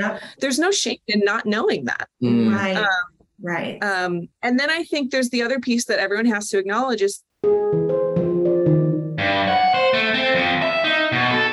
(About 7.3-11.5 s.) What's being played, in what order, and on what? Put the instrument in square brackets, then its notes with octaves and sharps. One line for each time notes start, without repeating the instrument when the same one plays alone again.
[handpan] G#4
E3
C5
F3
D5
D#3
[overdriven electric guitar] G2
F#5
C5
A3
C4
F2
E5
D#4
B2
A4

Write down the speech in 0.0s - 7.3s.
Yep. There's no shame in not knowing that. Mm. Right. Um, right. Um, and then I think there's the other piece that everyone has to acknowledge is